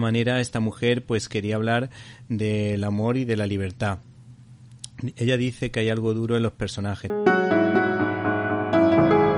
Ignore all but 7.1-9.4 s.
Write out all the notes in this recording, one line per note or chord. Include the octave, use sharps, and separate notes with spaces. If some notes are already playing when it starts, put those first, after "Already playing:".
Already playing: G#3
F#3 F#4
G#2 E4
F#3 F#4
G#2
G#2
G#2
F#2 E4
E4
G#1
G#4